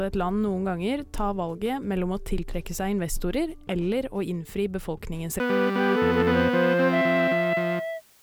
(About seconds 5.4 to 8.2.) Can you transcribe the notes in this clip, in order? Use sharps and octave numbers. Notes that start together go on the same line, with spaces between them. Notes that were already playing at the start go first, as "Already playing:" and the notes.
Already playing: B3 B4
G3
B3 G4
A4
F2
A4
B3
C5
F3 C5
C4
E5
F3
F3
F3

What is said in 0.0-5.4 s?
et land noen ganger ta valget mellom å tiltrekke seg investorer eller å innfri befolkningens